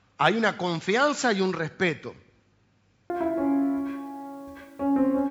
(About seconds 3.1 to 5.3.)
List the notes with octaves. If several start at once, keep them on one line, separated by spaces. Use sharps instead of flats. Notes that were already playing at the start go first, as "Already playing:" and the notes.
Already playing: F4
E4
C#4
C#4
C4
C#4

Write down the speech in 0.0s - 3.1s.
Hay una confianza y un respeto.